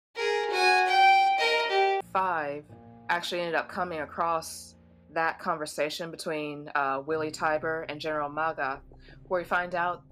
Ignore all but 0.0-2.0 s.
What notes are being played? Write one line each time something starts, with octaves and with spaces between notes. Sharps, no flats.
G#4 A#4
F#4 G#5
G5
A#4 D#5
G4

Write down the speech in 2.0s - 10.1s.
five, I actually ended up coming across that conversation between uh, Willy Tybur and General Magath, where we find out